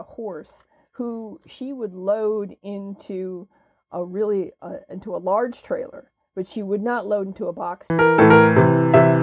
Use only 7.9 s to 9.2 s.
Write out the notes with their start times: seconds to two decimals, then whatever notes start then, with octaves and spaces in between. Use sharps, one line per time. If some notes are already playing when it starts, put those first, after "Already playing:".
Already playing: E3
7.99 A#4
8.18 A2 E3 A4
8.30 A#4
8.56 C3 E3
8.94 C3 E3 E5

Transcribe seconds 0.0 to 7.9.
horse who she would load into a really uh, into a large trailer, but she would not load into a box